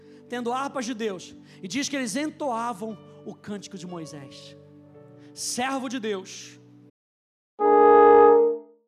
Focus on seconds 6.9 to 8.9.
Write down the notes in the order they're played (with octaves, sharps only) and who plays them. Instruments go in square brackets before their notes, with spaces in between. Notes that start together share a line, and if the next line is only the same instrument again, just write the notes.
[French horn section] A3 D4 A#4 [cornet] G#4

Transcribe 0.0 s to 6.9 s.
tendo harpas de Deus, e diz que eles entoavam o cântico de Moisés, servo de Deus,